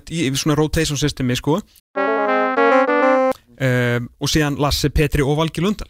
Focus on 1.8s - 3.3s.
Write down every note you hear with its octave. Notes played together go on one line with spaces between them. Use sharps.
G3 C#4
A3
G#3
C4
A#3 C#4
C4
B3 D4
C4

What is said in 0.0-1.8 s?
í, í svona rotation systemi sko.